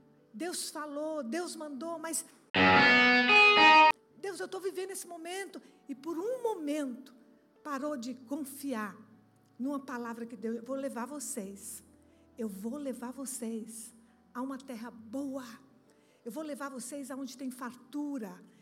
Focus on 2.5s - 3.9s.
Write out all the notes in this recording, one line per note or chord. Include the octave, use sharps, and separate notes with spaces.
F#2
B3
G#4
D#4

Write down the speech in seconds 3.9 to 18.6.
Deus, eu estou vivendo esse momento. E por um momento parou de confiar numa palavra que Deus, eu vou levar vocês eu vou levar vocês a uma terra boa. Eu vou levar vocês aonde tem fartura.